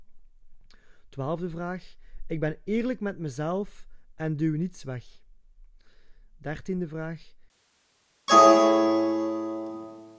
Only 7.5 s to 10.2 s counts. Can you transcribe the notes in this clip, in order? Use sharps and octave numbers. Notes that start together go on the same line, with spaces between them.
A2 G#4 C#5 C#6